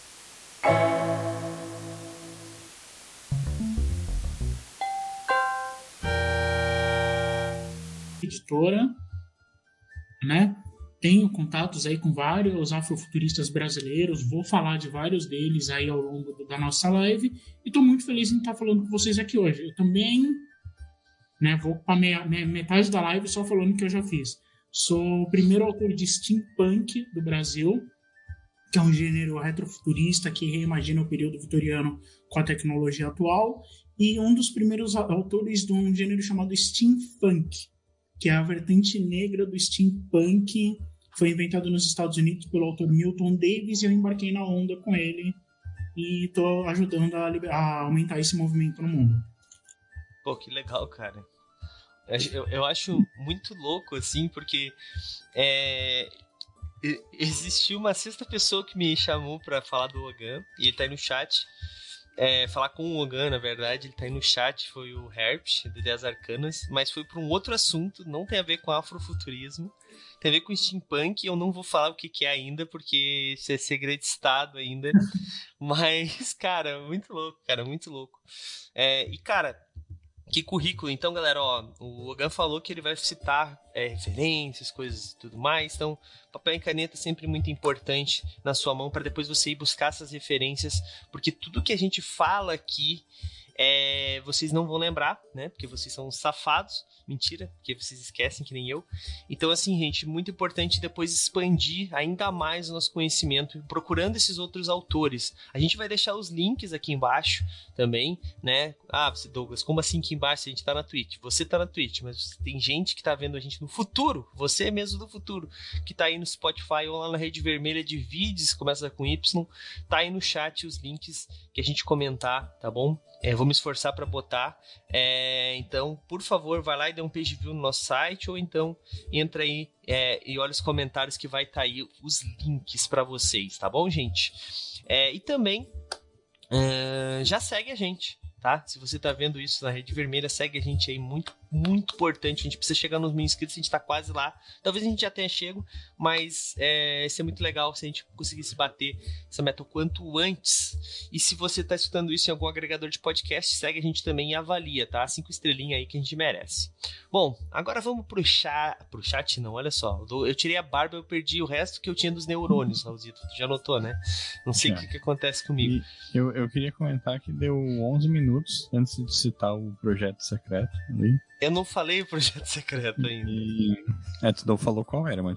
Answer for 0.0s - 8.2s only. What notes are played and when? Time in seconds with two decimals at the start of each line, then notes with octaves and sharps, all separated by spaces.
0.64 A1 C#5 E5 G#5 C#7
3.32 C#3
3.46 D2
3.60 A3
3.77 C#2
3.90 F2
4.08 F1
4.23 D1
4.40 B1
4.81 G5
5.29 C5 G5 C6 G6
6.03 E2 A#2 A#4 G5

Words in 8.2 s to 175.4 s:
editora, né? Tenho contatos aí com vários afrofuturistas brasileiros, vou falar de vários deles aí ao longo da nossa live e estou muito feliz em estar falando com vocês aqui hoje. Eu também né, vou para metade da live só falando que eu já fiz. Sou o primeiro autor de steampunk do Brasil, que é um gênero retrofuturista que reimagina o período vitoriano com a tecnologia atual, e um dos primeiros autores de um gênero chamado steampunk, que é a vertente negra do steampunk foi inventado nos Estados Unidos pelo autor Milton Davis e eu embarquei na onda com ele e estou ajudando a, a, aumentar esse movimento no mundo. Pô, que legal, cara. Eu, eu acho muito louco, assim, porque é, existiu uma sexta pessoa que me chamou para falar do Logan, e ele tá aí no chat. É, falar com o Logan, na verdade, ele tá aí no chat, foi o Herpes, do 10 Arcanas, mas foi para um outro assunto, não tem a ver com afrofuturismo, tem a ver com steampunk, eu não vou falar o que, que é ainda, porque isso é segredo de estado ainda, mas, cara, muito louco, cara, muito louco. É, e, cara, que currículo. Então, galera, ó, o Logan falou que ele vai citar é, referências, coisas e tudo mais. Então, papel e caneta é sempre muito importante na sua mão para depois você ir buscar essas referências, porque tudo que a gente fala aqui é, vocês não vão lembrar, né? Porque vocês são safados. Mentira, porque vocês esquecem que nem eu. Então, assim, gente, muito importante depois expandir ainda mais o nosso conhecimento procurando esses outros autores. A gente vai deixar os links aqui embaixo também, né? Ah, você, Douglas, como assim aqui embaixo? A gente tá na Twitch. Você tá na Twitch, mas tem gente que tá vendo a gente no futuro, você mesmo do futuro, que tá aí no Spotify ou lá na rede vermelha de vídeos, começa com Y, tá aí no chat os links que a gente comentar, tá bom? É, vou me esforçar para botar. É, então, por favor, vai lá e dê um page view no nosso site ou então entra aí é, e olha os comentários que vai estar tá aí os links para vocês, tá bom, gente? É, e também é, já segue a gente tá? Se você tá vendo isso na Rede Vermelha, segue a gente aí, muito, muito importante. A gente precisa chegar nos mil inscritos, a gente tá quase lá. Talvez a gente já tenha chego, mas é, seria muito legal se a gente conseguisse bater essa meta o quanto antes. E se você tá escutando isso em algum agregador de podcast, segue a gente também e avalia, tá? Cinco estrelinhas aí que a gente merece. Bom, agora vamos pro chat. Pro chat não, olha só. Eu tirei a barba, eu perdi o resto que eu tinha dos neurônios, Raulzito. Tu já notou, né? Não sei o que, que acontece comigo. E eu, eu queria comentar que deu 11 minutos minutos antes de citar o projeto secreto ali. Eu não falei o projeto secreto ainda. E... É, tu não falou qual era, mas